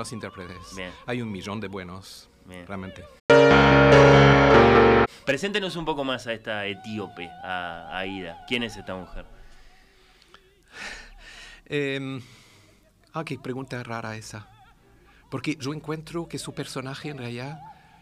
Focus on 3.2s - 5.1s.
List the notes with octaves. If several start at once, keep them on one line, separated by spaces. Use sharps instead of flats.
C#3 A#4 D5
C#2
C#2
C#3 A4 C#5
C#2
C#2
A4
A#2 G4 A#4
A#2 A4